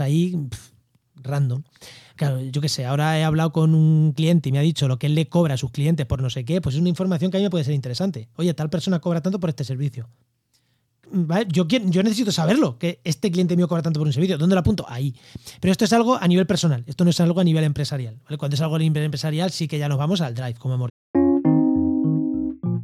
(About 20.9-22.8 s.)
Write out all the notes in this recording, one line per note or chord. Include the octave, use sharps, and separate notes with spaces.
F2 C#4 F4
D#3 C4 D#4
F2
D#3
C2
A#2 F3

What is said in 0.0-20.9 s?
ahí random. Claro, yo qué sé, ahora he hablado con un cliente y me ha dicho lo que él le cobra a sus clientes por no sé qué, pues es una información que a mí me puede ser interesante. Oye, tal persona cobra tanto por este servicio. Yo, necesito saberlo, que este cliente mío cobra tanto por un servicio. ¿Dónde lo apunto? Ahí. Pero esto es algo a nivel personal, esto no es algo a nivel empresarial. Cuando es algo a nivel empresarial sí que ya nos vamos al drive, como hemos